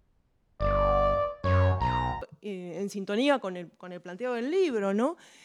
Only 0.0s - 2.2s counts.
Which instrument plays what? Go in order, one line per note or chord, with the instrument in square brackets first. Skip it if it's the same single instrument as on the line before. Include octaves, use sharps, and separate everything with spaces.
[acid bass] G1 [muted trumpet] D5
[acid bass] F#2 [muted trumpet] C#5
[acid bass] B1 [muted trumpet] A#5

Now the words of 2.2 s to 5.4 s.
eh, en sintonía con el, con el planteo del libro, ¿no?